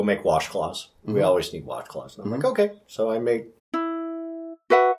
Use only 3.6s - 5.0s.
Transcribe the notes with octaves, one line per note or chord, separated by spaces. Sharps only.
E4
F#4 B4 E5 F#5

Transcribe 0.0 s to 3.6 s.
make washcloths. We Mhm. always need washcloths." And I'm Mhm. like, "Okay." So I made